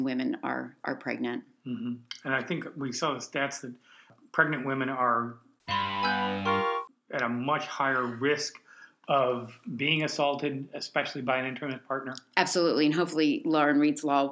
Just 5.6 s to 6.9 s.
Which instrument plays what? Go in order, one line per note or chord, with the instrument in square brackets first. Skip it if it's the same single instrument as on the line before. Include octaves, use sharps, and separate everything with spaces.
[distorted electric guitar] G2 [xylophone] F5 C6 [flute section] B5
[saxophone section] B3 [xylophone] G#5 E6 G6
[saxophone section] F4 G4 A#4 [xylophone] C6 [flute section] C#6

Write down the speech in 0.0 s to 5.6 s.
women are are pregnant. Mm-hmm. And I think we saw the stats that pregnant women are